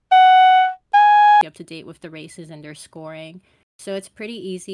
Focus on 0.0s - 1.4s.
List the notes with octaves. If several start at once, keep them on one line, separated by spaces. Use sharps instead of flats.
F#5
G#5